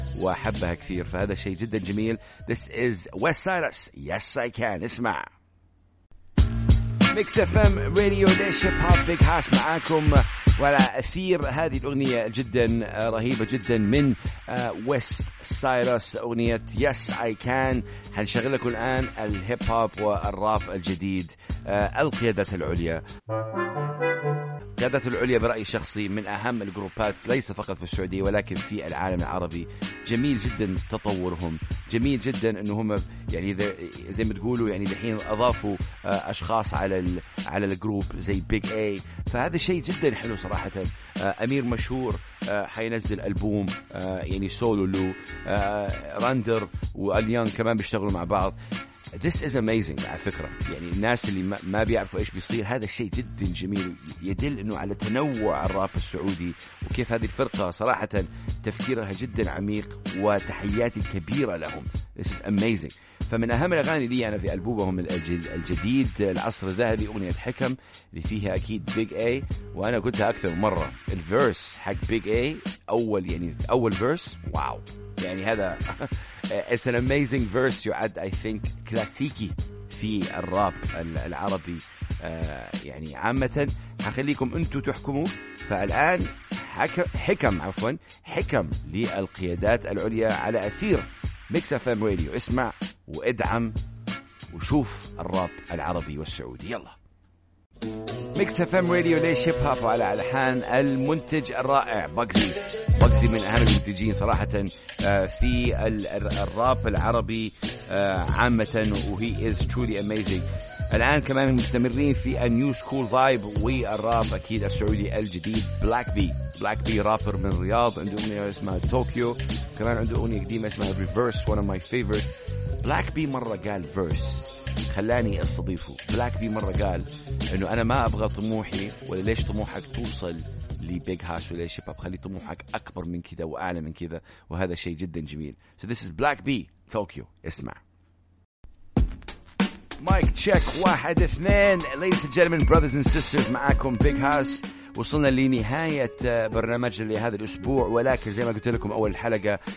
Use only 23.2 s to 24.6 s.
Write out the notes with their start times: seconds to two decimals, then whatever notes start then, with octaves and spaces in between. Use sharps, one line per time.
23.29 A2
23.52 G3 C4 F4
23.75 D3
23.99 G3 C4 E4 B4
24.21 D3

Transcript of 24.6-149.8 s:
قيادات العليا برأيي الشخصي من أهم الجروبات ليس فقط في السعودية ولكن في العالم العربي. جميل جدا تطورهم. جميل جدا أنه هم يعني زي ما تقولوا يعني الحين أضافوا أشخاص على على الجروب زي بيج اي فهذا شيء جدا حلو صراحة. أمير مشهور حينزل ألبوم يعني سولو له راندر وأليان كمان بيشتغلوا مع بعض. This is amazing على فكرة. يعني الناس اللي ما بيعرفوا إيش بيصير هذا الشيء جدا جميل يدل إنه على تنوع الراب السعودي وكيف هذه الفرقة صراحة تفكيرها جدا عميق وتحياتي كبيرة لهم. This is amazing. فمن أهم الأغاني لي أنا في ألبومهم الجديد العصر الذهبي أغنية حكم اللي فيها أكيد بيج اي وأنا قلتها أكثر من مرة. ال verse حق بيج اي أول يعني أول verse wow. يعني هذا it's an amazing verse يعد I think كلاسيكي في الراب العربي. آه، يعني عامة هخليكم أنتم تحكموا. فالآن حكم عفوا حكم للقيادات العليا على أثير Mix FM Radio اسمع وادعم وشوف الراب العربي والسعودي. يلا. Mix FM Radio ليش Hip Hop على ألحان المنتج الرائع. باكزي باكزي من أهم المنتجين صراحة آه، في الراب العربي آه، عامة و he is truly amazing الآن كمان مستمرين في ال new school vibe والراب أكيد السعودي الجديد Black B Black B rapper من الرياض عنده أغنية اسمها طوكيو كمان عنده أغنية قديمة اسمها Reverse one of my favorite Black B مرة قال verse خلاني أستضيفه. Black B مرة قال إنه أنا ما أبغى طموحي ولا ليش طموحك توصل ل Big Hass ولا شباب خلي طموحك أكبر من كذا وأعلى من كذا وهذا شيء جدا جميل. So this is Black B Tokyo. اسمع. mic check واحد اثنين. And gentlemen brothers and sisters معاكم Big Hass وصلنا لنهاية آه، برنامجنا لهذا الأسبوع. ولكن زي ما قلت لكم أول الحلقة